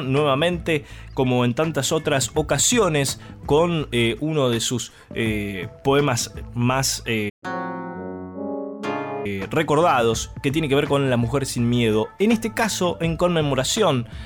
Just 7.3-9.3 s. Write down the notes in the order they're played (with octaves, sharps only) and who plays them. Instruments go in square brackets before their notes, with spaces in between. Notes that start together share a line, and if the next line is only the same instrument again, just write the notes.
[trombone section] A2 F3 C4 [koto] F#3
[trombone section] F#2
G3 G#3 C#4
[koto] A2 C#3 F4 [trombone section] G#3 D4 G#4